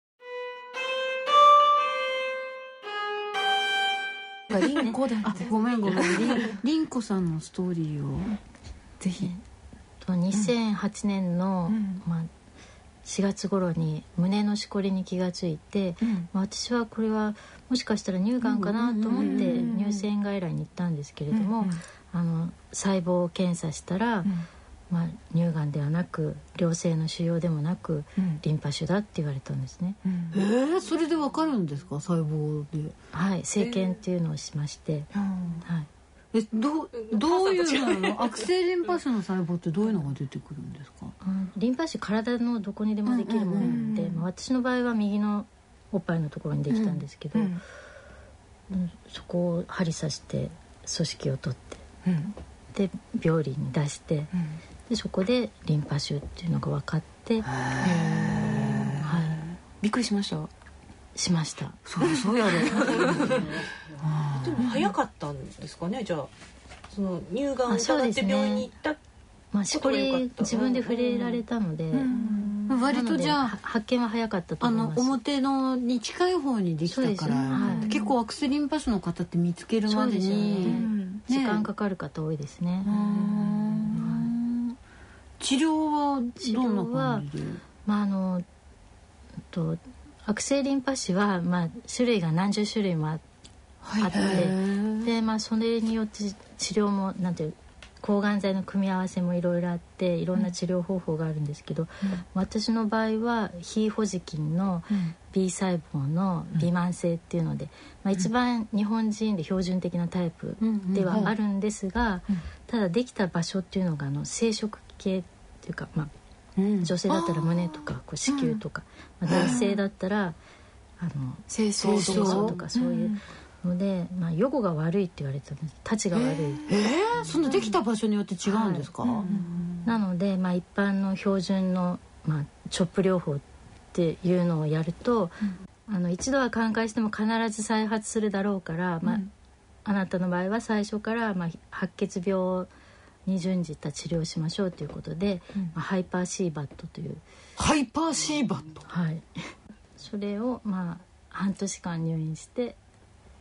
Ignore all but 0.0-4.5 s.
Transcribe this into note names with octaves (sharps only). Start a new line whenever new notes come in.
B4
C5
D5
C5
G#4
G5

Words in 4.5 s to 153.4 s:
リン コだあ、ごめんごめん。リンリンコさんのストーリーを。ぜひ。と2008年の、まあ、4月頃に胸のしこりに気がついて、まあ、私はこれはもしかしたら乳がんかなと思って乳腺外来に行ったんですけれども、あの細胞を検査したら、まあ、乳がんではなく良性の腫瘍でもなく、リンパ腫だって言われたんですね。えー、それでわかるんですか？細胞で。はい、生検っていうのをしまして、はい、えどうどういうの？悪性リンパ腫の細胞ってどういうのが出てくるんですか？うんリンパ腫体のどこにでもできるもので、まあ、私の場合は右のおっぱいのところにできたんですけど、うん。そこを針刺して組織を取って、で病理に出して、でそこでリンパ腫っていうのが分かって、はびっくりしました？い、しました。そうそうやれ でも早かったんですかね？じゃあその乳がんあそう疑って病院に行ったまあ、しこり自分で触れられたので、割とじゃあ発見は早かったとあの思います。表のに近い方にできたから、はい。結構悪性リンパ腫の方って見つけるまでそうですよに、ね。時間かかる方多いですね。治療はどんな感じで？まああのうんと悪性リンパ腫はまあ種類が何十種類もああって、でまあそれによって治療もなんていう抗がん剤の組み合わせもいろいろあっていろんな治療方法があるんですけど、私の場合は非ホジキンの B 細胞の微慢性っていうので、まあ、一番日本人で標準的なタイプではあるんですが、ただできた場所っていうのがあの生殖系っていうか、まあ、女性だったら胸とかこう子宮とか、まあ、男性だったらあの清掃清掃とかそういうので、まあ、予後が悪いって言われてたんですたちが悪い、えー、そのできた場所によって違うんですか、なので、まあ、一般の標準の、まあ、チョップ療法っていうのをやると、あの一度は寛解しても必ず再発するだろうから、まああなたの場合は最初から、まあ、白血病に準じた治療をしましょうということで、まあ、ハイパーシーバットという。ハイパーシーバット？はい。それをまあ半年間入院して